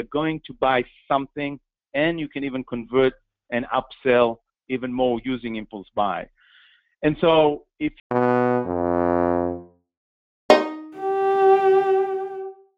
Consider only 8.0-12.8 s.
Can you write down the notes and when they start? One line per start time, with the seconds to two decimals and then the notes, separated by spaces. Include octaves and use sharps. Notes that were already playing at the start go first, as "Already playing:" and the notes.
8.11 B2
8.66 F2
10.50 D#4
10.98 G4